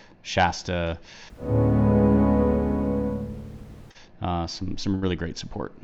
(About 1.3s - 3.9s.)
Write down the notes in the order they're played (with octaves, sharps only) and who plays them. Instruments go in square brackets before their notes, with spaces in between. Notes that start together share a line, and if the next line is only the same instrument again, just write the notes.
[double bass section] D2 A2 G#3 B3 C#4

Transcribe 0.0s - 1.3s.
Shasta